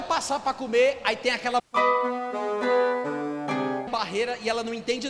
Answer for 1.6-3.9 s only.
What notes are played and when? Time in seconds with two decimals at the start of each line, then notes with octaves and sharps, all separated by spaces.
1.74 B3 B4 D#5 B5 D6
2.04 B3
2.33 G#3
2.61 B3 G#4 B4 D5
3.04 D3
3.48 C3 G#4 D5 G#5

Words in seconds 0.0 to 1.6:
passar para comer, aí tem aquela